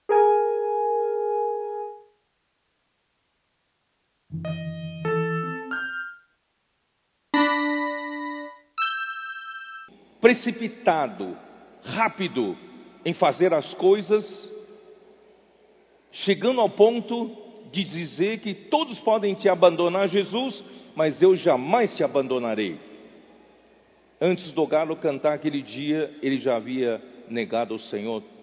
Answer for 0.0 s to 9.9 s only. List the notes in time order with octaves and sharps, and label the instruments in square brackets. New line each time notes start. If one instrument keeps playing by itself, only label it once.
[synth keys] G#4 A#4 G#5
[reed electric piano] F#2 D3 E3
[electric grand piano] D#5
[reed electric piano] E3 [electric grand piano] A4
[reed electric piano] C4
[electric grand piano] F6 G6
[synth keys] D4 B5 A#6 B6
E6 G6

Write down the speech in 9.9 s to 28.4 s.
precipitado, rápido em fazer as coisas, chegando ao ponto de dizer que todos podem te abandonar, Jesus, mas eu jamais te abandonarei. Antes do galo cantar aquele dia, ele já havia negado o Senhor